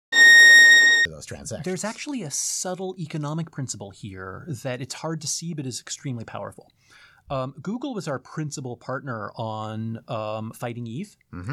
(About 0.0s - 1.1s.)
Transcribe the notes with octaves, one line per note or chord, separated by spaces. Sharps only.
A#6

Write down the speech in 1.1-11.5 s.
of those transactions. There's actually a subtle economic principle here that it's hard to see, but is extremely powerful. Um, Google was our principal partner on um, Fighting 3ve.